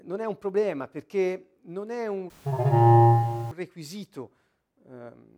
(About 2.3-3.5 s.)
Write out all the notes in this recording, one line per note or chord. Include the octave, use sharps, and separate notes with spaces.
C#3
C3
B2
C#3
A#2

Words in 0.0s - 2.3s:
non è un problema perché non è un